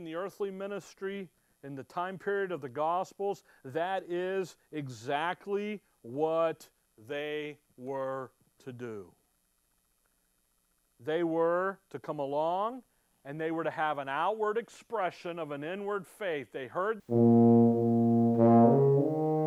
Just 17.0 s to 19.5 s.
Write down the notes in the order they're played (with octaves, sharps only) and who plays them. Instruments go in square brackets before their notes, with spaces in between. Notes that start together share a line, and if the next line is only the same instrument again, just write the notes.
[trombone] A#2
A#2
A#2
C#3
D#3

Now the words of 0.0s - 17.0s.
the earthly ministry, in the time period of the Gospels, that is exactly what they were to do. They were to come along and they were to have an outward expression of an inward faith. They heard